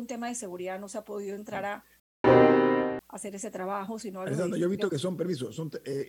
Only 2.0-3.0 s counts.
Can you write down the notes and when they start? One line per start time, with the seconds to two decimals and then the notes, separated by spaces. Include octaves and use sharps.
2.24 B2 D#3 C4 G4 C5